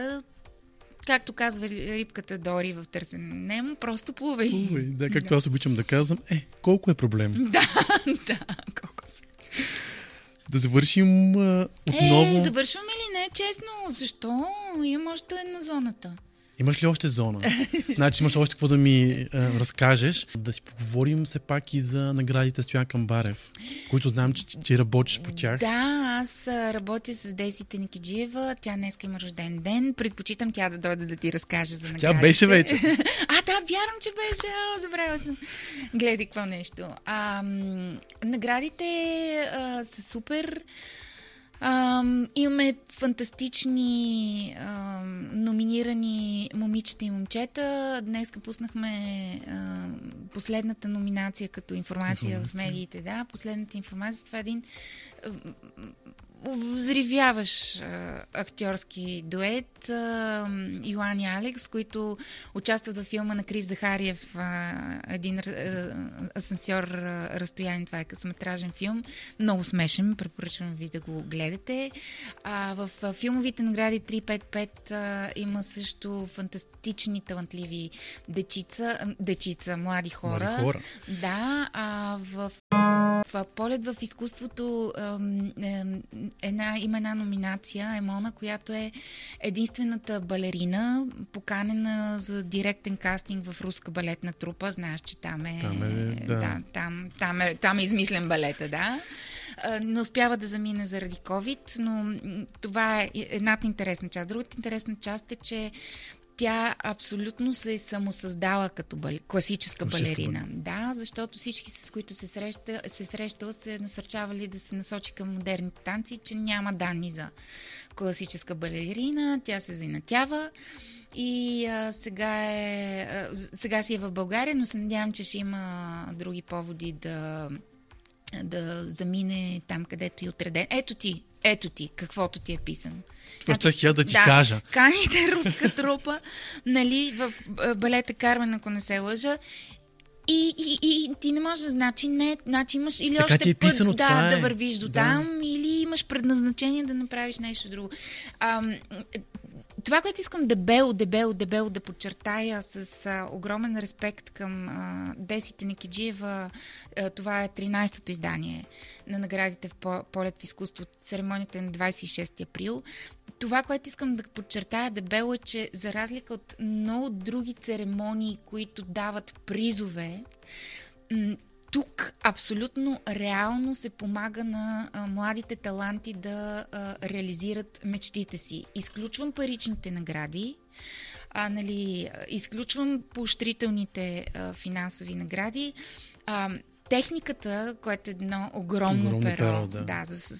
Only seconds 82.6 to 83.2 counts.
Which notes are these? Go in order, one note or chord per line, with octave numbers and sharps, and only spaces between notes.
G#3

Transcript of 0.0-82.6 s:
да Както казва рибката Дори в търсене Немо, просто плувай. Ой, да, както аз обичам да казвам, е, колко е проблем. да, да, колко. Да завършим а, отново. Е, завършваме ли не? Честно, защо? Има още една зоната. Имаш ли още зона? значи имаш още какво да ми а, разкажеш. Да си поговорим все пак и за наградите Стоян Камбарев, които знам, че ти работиш по тях. Да, аз работя с Деси Теникиджиева. Тя днес има рожден ден. Предпочитам тя да дойде да ти разкаже за наградите. Тя беше вече. а, да, вярвам, че беше. О, забравя съм. Гледай какво нещо. А, наградите а, са супер. Ам, имаме фантастични ам, номинирани момичета и момчета. Днес пуснахме ам, последната номинация като информация, Информация. в медиите. Да, последната информация. Това е един ам, взривяваш а, актьорски дует а, Йоан и Алекс, които участват в филма на Крис Захариев а, един а, асансьор а, разстояние. Това е късометражен филм. Много смешен. Препоръчвам ви да го гледате. А, в а, филмовите награди 355 а, има също фантастични, талантливи дечица, а, дечица млади хора. Млади хора. Да, а в,